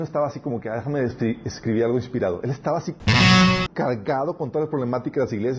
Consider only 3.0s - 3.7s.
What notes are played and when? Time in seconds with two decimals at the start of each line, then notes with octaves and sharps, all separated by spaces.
3.08 A2
3.14 B2
3.20 F#3